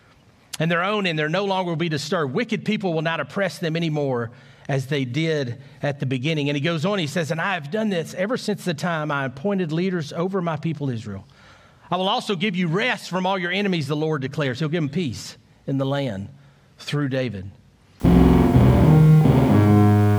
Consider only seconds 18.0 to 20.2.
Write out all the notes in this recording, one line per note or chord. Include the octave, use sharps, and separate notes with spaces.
F1 C2 C3 F3
E1 C2 B2
D#3
D2 C3
G#2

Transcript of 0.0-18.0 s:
and their own, and there no longer will be disturbed. Wicked people will not oppress them anymore as they did at the beginning. And he goes on, he says, And I have done this ever since the time I appointed leaders over my people Israel. I will also give you rest from all your enemies, the Lord declares. He'll give them peace in the land through David.